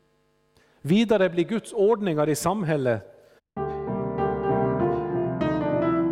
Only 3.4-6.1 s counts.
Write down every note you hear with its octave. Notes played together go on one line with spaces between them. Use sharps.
D2 G4
C3 D#3 G3 A#3
D2 G4
G4
C3 D#3 G3 A#3
D2 F4
C3 F3
D2 D#4
D4
C3 F3
E4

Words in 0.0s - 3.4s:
Vidare blir Guds ordningar i samhället